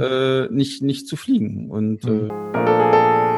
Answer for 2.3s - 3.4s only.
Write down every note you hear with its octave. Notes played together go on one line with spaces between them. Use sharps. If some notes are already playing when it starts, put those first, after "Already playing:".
Already playing: G#2 F3 G#3 G#4
A#2 F3 A3 D4 A#4
A4
G#4
A4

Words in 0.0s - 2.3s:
äh, nicht nicht zu fliegen. Und mhm.